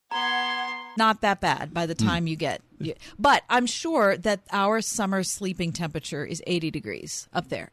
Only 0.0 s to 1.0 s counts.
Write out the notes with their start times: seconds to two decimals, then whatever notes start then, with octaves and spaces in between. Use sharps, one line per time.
0.11 B3 F#5 A#5 C6 G#6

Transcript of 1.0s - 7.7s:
Not that bad by the time you get. You, but I'm sure that our summer sleeping temperature is 80 degrees up there.